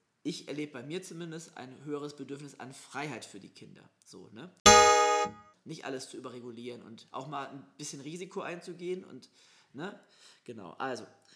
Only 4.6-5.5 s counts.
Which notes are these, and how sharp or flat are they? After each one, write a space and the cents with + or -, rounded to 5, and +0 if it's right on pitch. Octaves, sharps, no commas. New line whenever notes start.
D#4 -10 G#4 +0 B4 -40